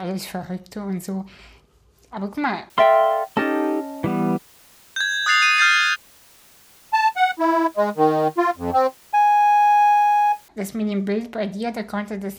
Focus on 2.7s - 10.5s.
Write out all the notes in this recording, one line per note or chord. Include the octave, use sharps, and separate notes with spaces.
A4 D5 E5 F5 G5 C6
C#4 D#4 G4 A4 D#5 A5
E3 G3 B3
G6 G#6
D#6 F#6 A6 C7 F7
D#7
F6 G6 A6 C7
A5
F#5
E4
G#3
D#3
F4
F2
C4
G#5